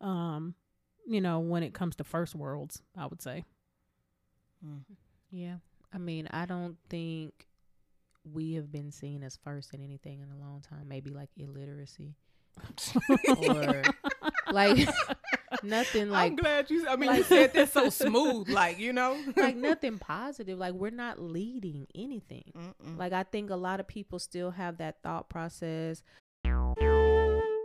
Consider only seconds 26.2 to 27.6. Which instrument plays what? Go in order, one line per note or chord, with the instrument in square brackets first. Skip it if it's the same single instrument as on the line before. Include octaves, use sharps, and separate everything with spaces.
[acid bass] B1
[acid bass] D2 [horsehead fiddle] A4